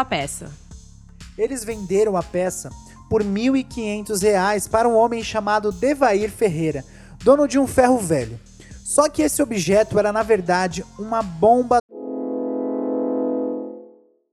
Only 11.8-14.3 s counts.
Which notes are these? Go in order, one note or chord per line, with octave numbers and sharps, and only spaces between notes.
A3 C4 D#4 F4 G#4 B4